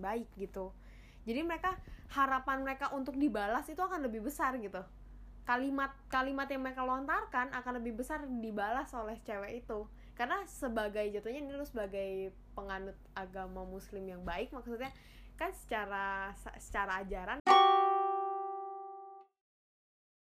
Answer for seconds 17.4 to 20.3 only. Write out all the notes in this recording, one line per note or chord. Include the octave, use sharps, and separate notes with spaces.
F#4 G4 C#6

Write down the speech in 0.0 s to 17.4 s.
baik gitu. Jadi mereka harapan mereka untuk dibalas itu akan lebih besar gitu. Kalimat kalimat yang mereka lontarkan akan lebih besar dibalas oleh cewek itu. Karena sebagai jatuhnya ini lu sebagai penganut agama muslim yang baik maksudnya kan secara secara ajaran